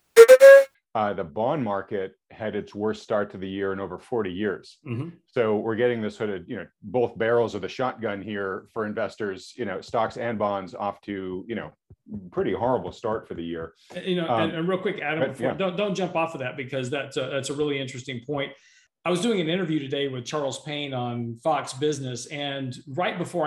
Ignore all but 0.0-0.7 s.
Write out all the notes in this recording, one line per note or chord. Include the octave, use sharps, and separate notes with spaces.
A#4
C5
C#5